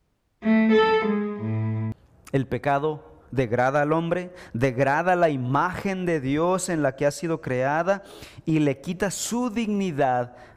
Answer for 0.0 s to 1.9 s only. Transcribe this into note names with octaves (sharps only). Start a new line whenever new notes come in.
A3
A4
G#3
A2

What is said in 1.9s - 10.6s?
El pecado degrada al hombre, degrada la imagen de Dios en la que ha sido creada y le quita su dignidad